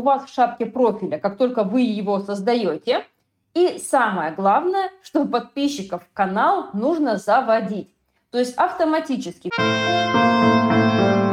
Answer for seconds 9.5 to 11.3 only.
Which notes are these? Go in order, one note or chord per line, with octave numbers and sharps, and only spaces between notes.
A#4
A2 C5
F4
A#3 C5
A2
A2 C5
G3